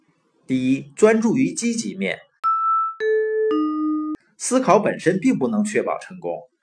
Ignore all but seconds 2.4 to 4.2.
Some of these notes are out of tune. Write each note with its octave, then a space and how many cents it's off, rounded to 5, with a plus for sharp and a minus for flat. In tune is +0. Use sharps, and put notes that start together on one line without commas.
E6 +5
A4 -20
D#4 -25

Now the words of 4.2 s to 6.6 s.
思考本身并不能确保成功，